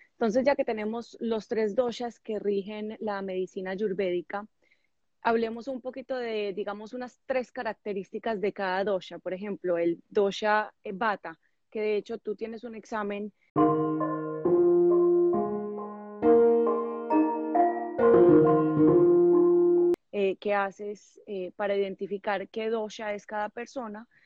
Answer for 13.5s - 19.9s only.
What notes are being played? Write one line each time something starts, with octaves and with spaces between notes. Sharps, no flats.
D#3 G#4 F5 C6
C5 D#5 C6
F3 A#4 G#5 C6
G#4 D#5 C6
G#3 G#4 F5 C6
A#4 G#5 C6
A#3 D#4 A#4 F5 C6
G#4 D#5 G#5 C6
D#4 G#4 D#5 A#5
F4 A#4 F5 G#5
A#3 C5 F5 G#5 C6
F3
D#3
C5 F5 C6
D#3
F3 F4 A#4 G#5 C6
D#4 A#4 G#5 C6
A#4 G#5